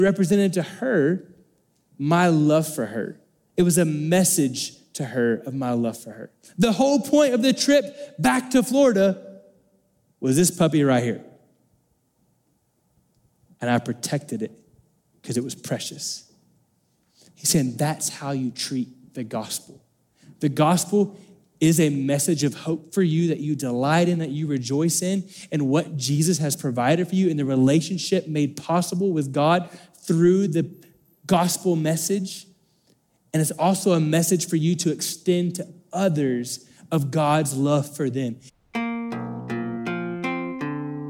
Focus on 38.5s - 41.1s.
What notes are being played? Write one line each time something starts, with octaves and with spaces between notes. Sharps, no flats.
A#3
B1
A#2
F3
C4
D3